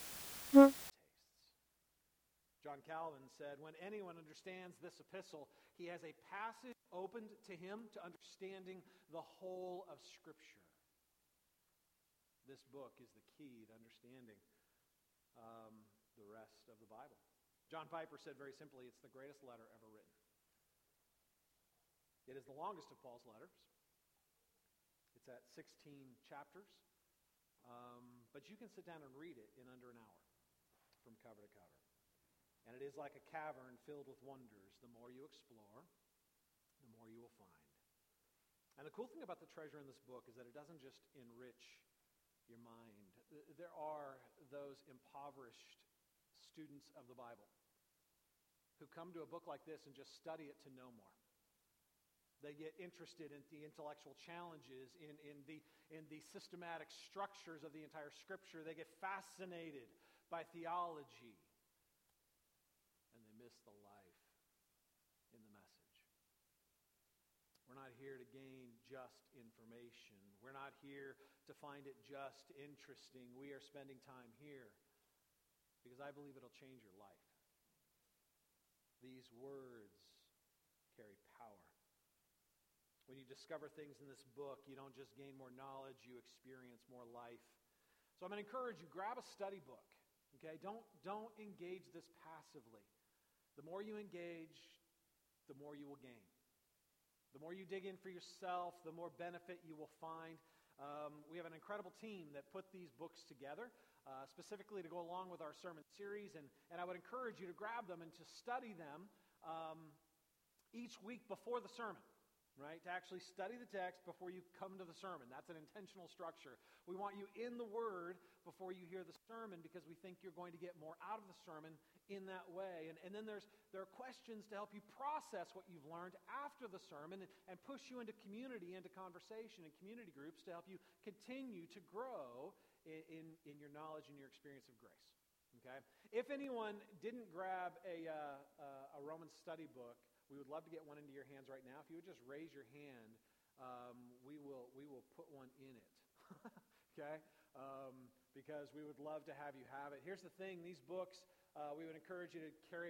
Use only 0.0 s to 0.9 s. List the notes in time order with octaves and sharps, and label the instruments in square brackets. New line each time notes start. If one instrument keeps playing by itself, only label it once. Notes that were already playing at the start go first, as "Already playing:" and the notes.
[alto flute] C#4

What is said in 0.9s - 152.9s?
tastes. John Calvin said, When anyone understands this epistle, he has a passage opened to him to understanding the whole of Scripture. This book is the key to understanding um, the rest of the Bible. John Piper said very simply, it's the greatest letter ever written. It is the longest of Paul's letters. It's at 16 chapters. Um, but you can sit down and read it in under an hour from cover to cover. And it is like a cavern filled with wonders. The more you explore, the more you will find. And the cool thing about the treasure in this book is that it doesn't just enrich your mind. There are those impoverished students of the Bible who come to a book like this and just study it to know more. They get interested in the intellectual challenges, in, in, the, in the systematic structures of the entire scripture. They get fascinated by theology. And they miss the life in the message. We're not here to gain just information. We're not here to find it just interesting. We are spending time here because I believe it'll change your life. These words carry power. When you discover things in this book, you don't just gain more knowledge, you experience more life. So I'm going to encourage you grab a study book. Okay? Don't don't engage this passively. The more you engage, the more you will gain. The more you dig in for yourself, the more benefit you will find. Um, we have an incredible team that put these books together uh, specifically to go along with our sermon series, and, and I would encourage you to grab them and to study them um, each week before the sermon right? To actually study the text before you come to the sermon. That's an intentional structure. We want you in the Word before you hear the sermon because we think you're going to get more out of the sermon in that way. And, and then there's, there are questions to help you process what you've learned after the sermon and, and push you into community, into conversation and community groups to help you continue to grow in, in, in your knowledge and your experience of grace. Okay? If anyone didn't grab a, uh, uh, a Roman study book, we would love to get one into your hands right now. If you would just raise your hand, um, we, will, we will put one in it. okay? Um, because we would love to have you have it. Here's the thing these books, uh, we would encourage you to carry